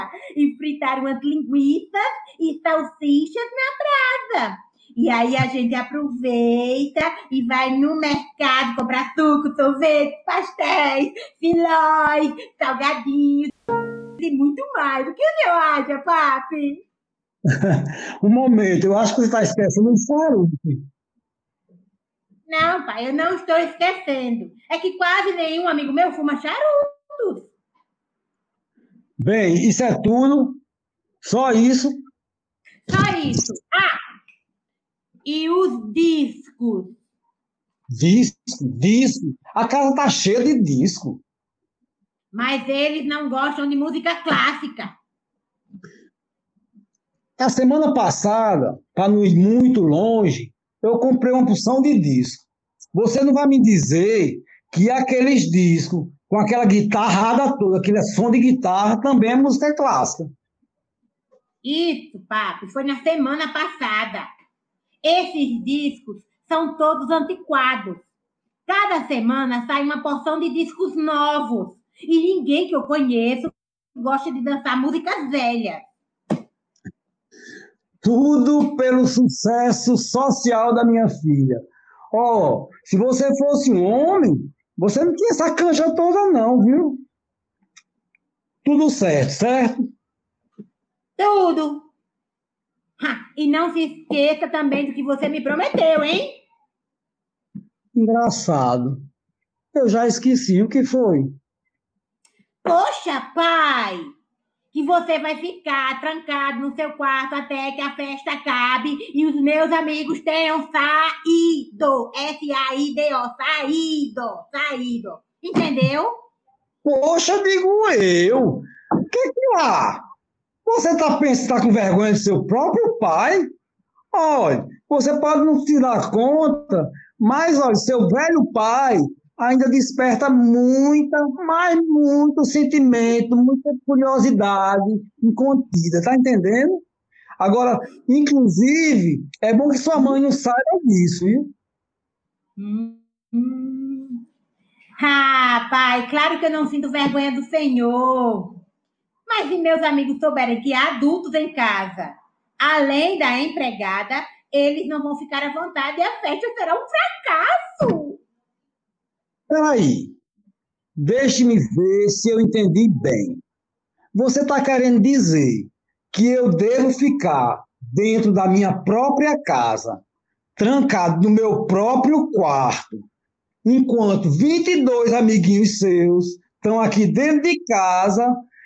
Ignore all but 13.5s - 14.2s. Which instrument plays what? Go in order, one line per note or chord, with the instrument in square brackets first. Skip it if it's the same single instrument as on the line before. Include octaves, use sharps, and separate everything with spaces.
[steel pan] C#3 A3 C#4 A#4